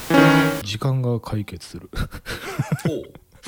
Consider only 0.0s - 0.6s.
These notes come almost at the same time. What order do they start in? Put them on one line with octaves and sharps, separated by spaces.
E3 C#4 D#3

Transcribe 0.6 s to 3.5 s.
時間が解決する。ほう。